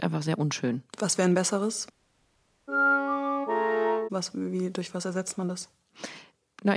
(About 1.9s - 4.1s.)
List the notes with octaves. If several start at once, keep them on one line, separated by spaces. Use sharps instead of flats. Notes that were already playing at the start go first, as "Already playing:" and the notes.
C#4 G#4 F6
D6
A3 F4 G#4 A#5